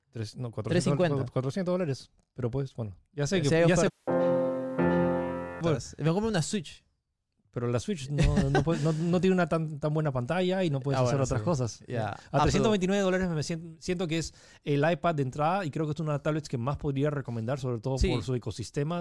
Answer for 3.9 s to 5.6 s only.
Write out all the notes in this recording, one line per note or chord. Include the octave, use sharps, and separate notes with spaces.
C3 F3 C4
F2 C3 F3